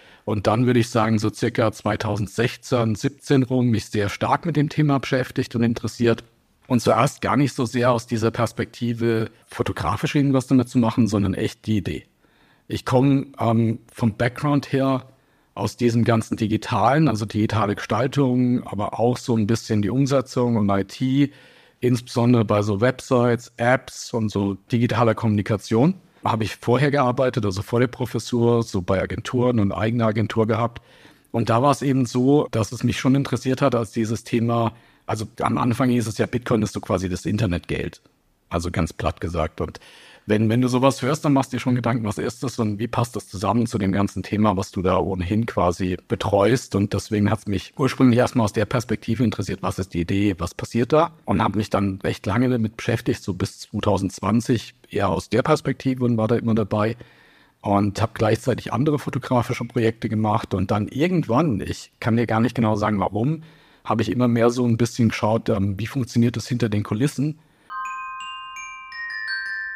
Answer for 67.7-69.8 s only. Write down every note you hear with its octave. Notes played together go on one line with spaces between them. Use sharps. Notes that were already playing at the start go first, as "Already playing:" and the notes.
Already playing: C6 D#6 G6
D#7
F7
D7
A#6
A6
G6
A6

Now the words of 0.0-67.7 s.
Und dann würde ich sagen, so circa 2016, 17 rum mich sehr stark mit dem Thema beschäftigt und interessiert. Und zuerst gar nicht so sehr aus dieser Perspektive, fotografisch irgendwas damit zu machen, sondern echt die Idee. Ich komme ähm, vom Background her aus diesem ganzen Digitalen, also digitale Gestaltung, aber auch so ein bisschen die Umsetzung und IT, insbesondere bei so Websites, Apps und so digitaler Kommunikation. Habe ich vorher gearbeitet, also vor der Professur, so bei Agenturen und eigener Agentur gehabt. Und da war es eben so, dass es mich schon interessiert hat, als dieses Thema also am Anfang hieß es ja, Bitcoin ist so quasi das Internetgeld. Also ganz platt gesagt. Und wenn, wenn du sowas hörst, dann machst du dir schon Gedanken, was ist das und wie passt das zusammen zu dem ganzen Thema, was du da ohnehin quasi betreust. Und deswegen hat es mich ursprünglich erstmal aus der Perspektive interessiert, was ist die Idee, was passiert da? Und habe mich dann recht lange damit beschäftigt, so bis 2020 eher aus der Perspektive und war da immer dabei und habe gleichzeitig andere fotografische Projekte gemacht und dann irgendwann, ich kann dir gar nicht genau sagen warum, habe ich immer mehr so ein bisschen geschaut, ähm, wie funktioniert das hinter den Kulissen